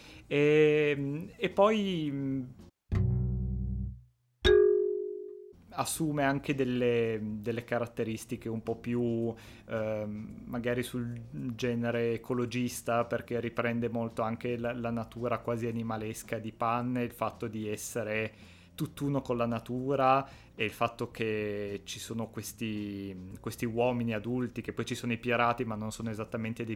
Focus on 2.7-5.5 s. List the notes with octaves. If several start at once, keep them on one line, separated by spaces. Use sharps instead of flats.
B1 G2
D#4 F4 F#4 G#4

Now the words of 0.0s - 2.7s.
E, e poi